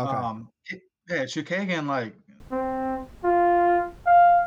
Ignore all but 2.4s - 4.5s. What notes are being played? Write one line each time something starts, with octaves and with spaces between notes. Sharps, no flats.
C4
F4
F5